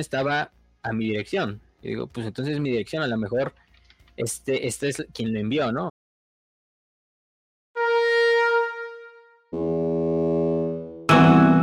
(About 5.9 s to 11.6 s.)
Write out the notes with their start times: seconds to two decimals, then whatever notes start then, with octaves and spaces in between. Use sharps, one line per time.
7.77 A#4
9.53 E2
11.09 C2 E3 B3 F#4 E6